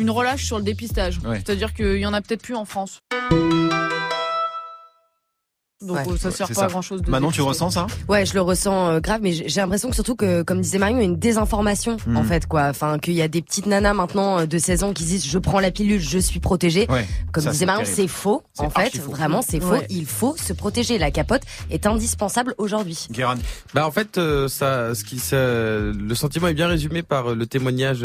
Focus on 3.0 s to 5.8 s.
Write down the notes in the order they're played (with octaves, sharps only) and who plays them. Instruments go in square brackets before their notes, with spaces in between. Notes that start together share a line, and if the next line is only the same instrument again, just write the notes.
[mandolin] B3
[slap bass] E3 [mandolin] B4
[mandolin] E5
G4
B4
E5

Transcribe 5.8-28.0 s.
Donc, Ouais. euh, ça sert pas ça. à grand chose de Manon, tu ressens ça Ouais, je le ressens euh, grave, mais j'ai l'impression que surtout que, comme disait Marion, il y a une désinformation Mm. en fait, quoi. Enfin, qu'il y a des petites nanas maintenant de 16 ans qui disent je prends la pilule, je suis protégée. Ouais. Comme Ça, disait Marion, c'est faux. En fait, faux. vraiment, c'est faux. Ouais. Il faut se protéger. La capote est indispensable aujourd'hui. Guérin. Bah en fait, euh, ça, ce qui, le sentiment est bien résumé par le témoignage